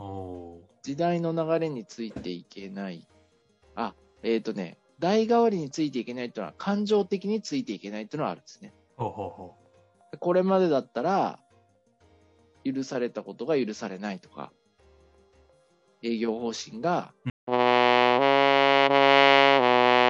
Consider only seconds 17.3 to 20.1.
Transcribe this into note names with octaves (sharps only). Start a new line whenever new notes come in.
B2
C#3
C#3
B2